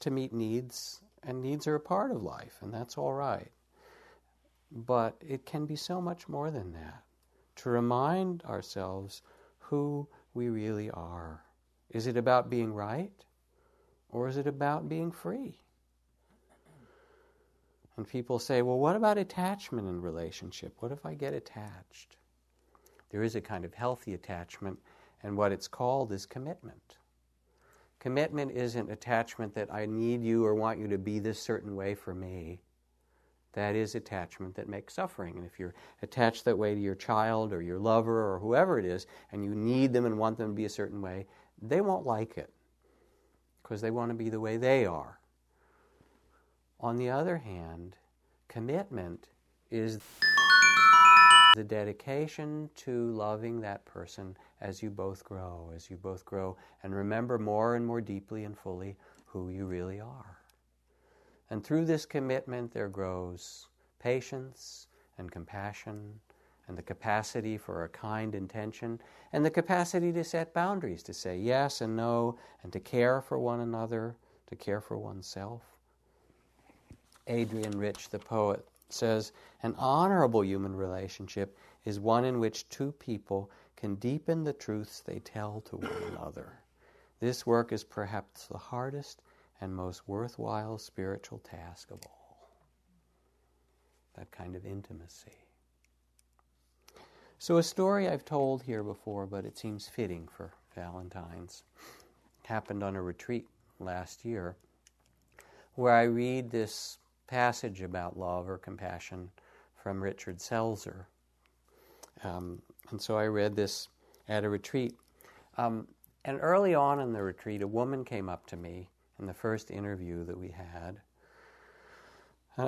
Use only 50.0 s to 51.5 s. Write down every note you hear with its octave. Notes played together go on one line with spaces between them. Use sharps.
A6
C#6
F#6
D7
E6
B5
D#7
A6
F#7